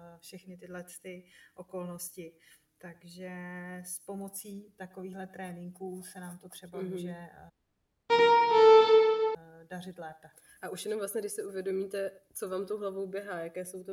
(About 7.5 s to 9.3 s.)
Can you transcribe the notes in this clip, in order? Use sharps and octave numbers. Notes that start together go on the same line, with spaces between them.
A#4
A4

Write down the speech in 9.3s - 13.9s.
dařit lépe. A už jenom vlastně, když si uvědomíte, co vám tou hlavou běhá, jaké jsou to